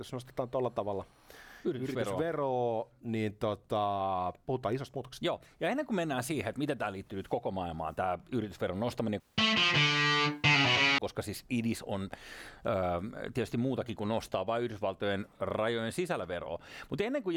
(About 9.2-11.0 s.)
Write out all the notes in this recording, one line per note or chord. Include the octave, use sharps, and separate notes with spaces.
A3
F3
D3
D3
C#3
B2
C#3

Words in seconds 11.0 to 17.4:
koska siis IDIS on öö, tietysti muutakin kuin nostaa vain Yhdysvaltojen rajojen sisällä veroa. Mutta ennen kuin